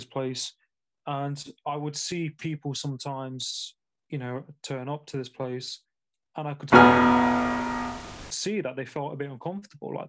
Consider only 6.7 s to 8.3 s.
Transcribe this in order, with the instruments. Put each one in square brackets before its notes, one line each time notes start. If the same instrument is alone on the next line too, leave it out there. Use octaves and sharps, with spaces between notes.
[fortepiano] A1 E2 B2 B3 G#5 F6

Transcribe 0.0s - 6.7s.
place, and I would see people sometimes, you know, turn up to this place, and I could